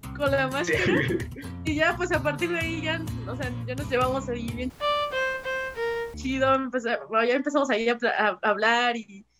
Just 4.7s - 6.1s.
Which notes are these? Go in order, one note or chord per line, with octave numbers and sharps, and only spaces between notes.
D5
C5
C5
A#4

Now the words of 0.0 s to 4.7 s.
con la máscara. Y ya, pues a partir de ahí ya, o sea, ya nos llevamos ahí bien